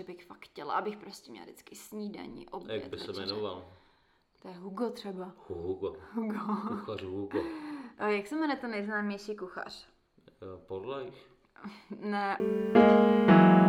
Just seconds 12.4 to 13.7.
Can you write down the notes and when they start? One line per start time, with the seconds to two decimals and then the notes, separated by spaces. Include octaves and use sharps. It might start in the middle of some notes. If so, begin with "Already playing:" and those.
Already playing: G3 A3
12.75 G#3 A#3
13.28 E3 F#3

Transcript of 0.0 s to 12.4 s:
bych fakt chtěla, abych prostě měla vždycky snídaní, oběd, Jak by se jmenoval? To je Hugo třeba. Hugo. Hugo. Kuchař Hugo. A jak se jmenuje ten nejznámější kuchař? Podlejch. Ne,